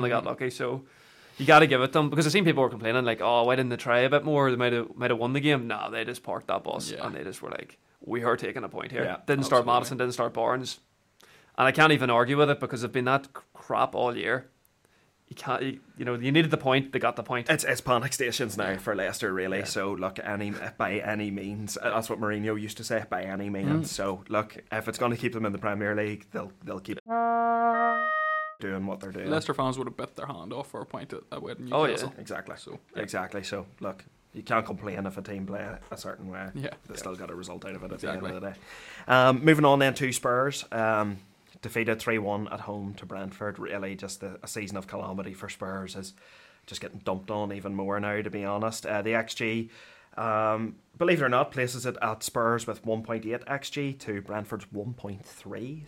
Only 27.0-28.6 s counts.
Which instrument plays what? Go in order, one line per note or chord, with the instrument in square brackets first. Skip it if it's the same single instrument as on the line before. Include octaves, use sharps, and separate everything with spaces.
[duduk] A#3
[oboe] D#5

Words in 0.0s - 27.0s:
they got Mhm. lucky. So you got to give it them because I've seen people were complaining like, oh, why didn't they try a bit more? They might have might have won the game. No, they just parked that bus Yeah. and they just were like, we are taking a point here. Yeah, didn't start absolutely. Maddison, didn't start Barnes, and I can't even argue with it because they've been that crap all year. You can't, you, you know, you needed the point. They got the point. It's it's panic stations now for Leicester, really. Yeah. So look, any by any means, uh, that's what Mourinho used to say. By any means. Mm. So look, if it's going to keep them in the Premier League, they'll they'll keep